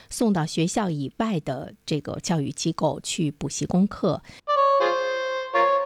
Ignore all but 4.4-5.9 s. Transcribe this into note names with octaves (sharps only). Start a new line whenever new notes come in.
D5
C#5
F4 G#4 C5
F4 A#4 C#5